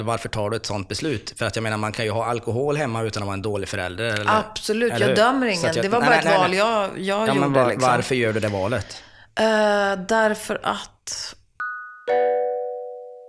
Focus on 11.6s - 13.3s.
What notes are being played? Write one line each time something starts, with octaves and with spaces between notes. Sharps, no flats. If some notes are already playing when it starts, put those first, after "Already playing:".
Already playing: D#6 F#6
B4 D5 F#5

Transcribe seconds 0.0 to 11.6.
varför tar du ett sånt beslut? För att jag menar, man kan ju ha alkohol hemma utan att vara en dålig förälder. Eller, Absolut, eller jag dömer ingen. jag- det var bara nej, ett nej, val nej. jag, jag Ja, gjorde. var, liksom. varför gör du det valet? Eh, därför att